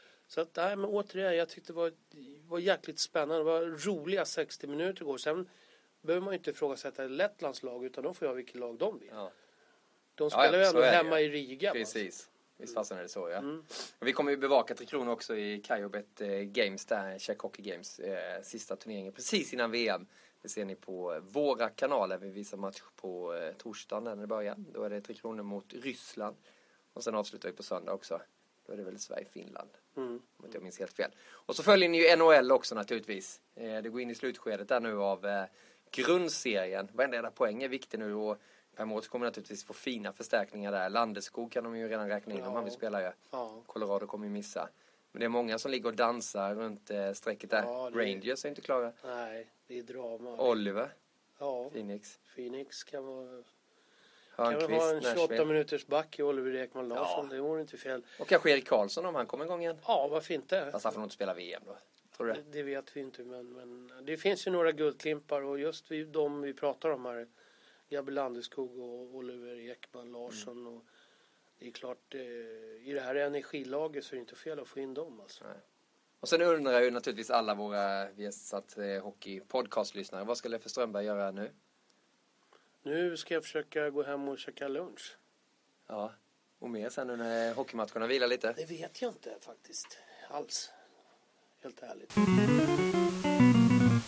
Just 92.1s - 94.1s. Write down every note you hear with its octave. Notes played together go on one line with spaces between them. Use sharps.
F#3 G#3
F#3
B2
G#3
D3 B3
D#4
D3
F4
F#3 F#4
F#3 F4
F#3
F#3 D4
B2 B3
F#3 A#3
A#2 B3
B3
A#2 A#3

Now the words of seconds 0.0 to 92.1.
Så att, nej, men återigen, jag tyckte det var, var jäkligt spännande. Det var roliga 60 minuter igår. Sen behöver man ju inte ifrågasätta Lettlands lag utan de får göra vilket lag de vill. Ja, De Ja, spelar ju så ändå hemma ju. i Riga. va? precis. Visst fasen är det så ja. Mm. Vi kommer ju bevaka Tre Kronor också i Kajobet eh, Games där, Czech Hockey Games. Eh, sista turneringen precis innan VM. Det ser ni på våra kanaler. Vi visar match på eh, torsdagen när det börjar. Då är det Tre Kronor mot Ryssland. Och sen avslutar vi på söndag också. Då är det väl Sverige-Finland. Mm. Om inte jag minns helt fel. Och så följer ni ju NHL också naturligtvis. Eh, det går in i slutskedet där nu av eh, grundserien. Varenda poäng är viktig nu och Mårts kommer naturligtvis få fina förstärkningar där. Landeskog kan de ju redan räkna in om Ja. han vill spela ju. Ja. Colorado kommer ju missa. Men det är många som ligger och dansar runt eh, strecket där. Ja, det- Rangers är inte klara. Nej, det är drama. Oliver, Ja, Phoenix, Phoenix kan vara... Kan Hörnqvist, en 28 Nashville. minuters back i Oliver Ekman Larsson. Ja. Det vore inte fel. Och kanske Erik Karlsson om han kommer igång igen. Ja, varför inte? Fast han får nog inte spela VM då. Tror du Det, det? det vet vi inte, men, men det finns ju några guldklimpar och just vi, de vi pratar om här, Gabriel Landeskog och Oliver Ekman Larsson. Mm. Och det är klart, eh, i det här energilaget så är det inte fel att få in dem. Alltså. Nej. Och sen undrar ju naturligtvis alla våra Viasat eh, Hockey podcast-lyssnare. Vad ska Leffe Strömberg göra nu? Nu ska jag försöka gå hem och käka lunch. Ja. Och mer sen när hockeymatcherna vilar lite. Det vet jag inte faktiskt alls. Helt ärligt.